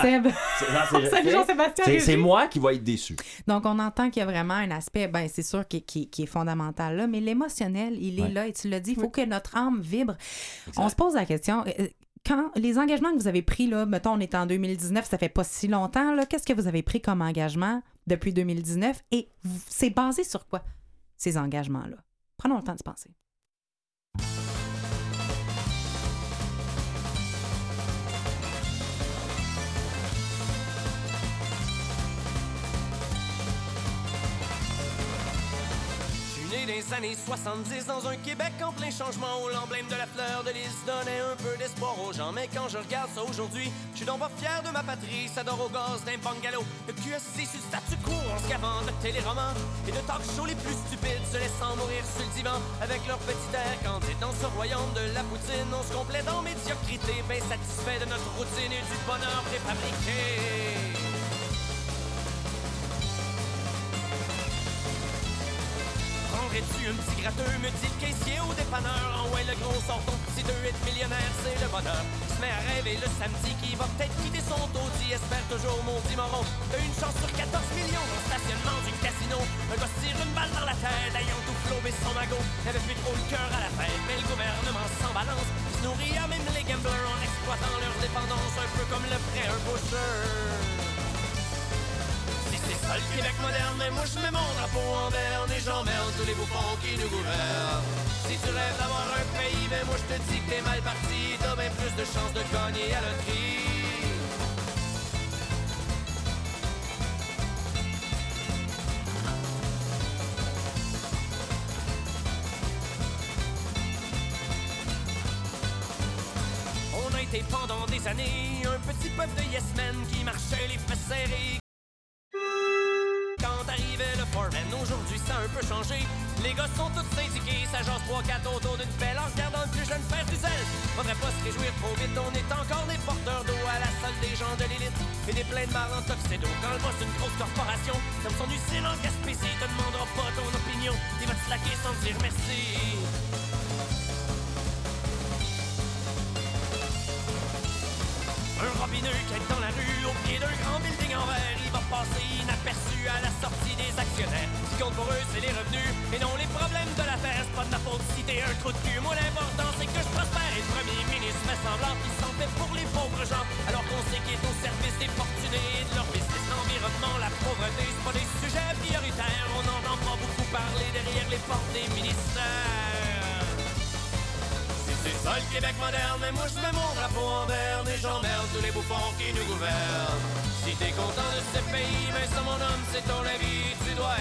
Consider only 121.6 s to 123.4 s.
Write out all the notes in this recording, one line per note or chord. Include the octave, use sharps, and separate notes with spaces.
G4 E6 G#6 B6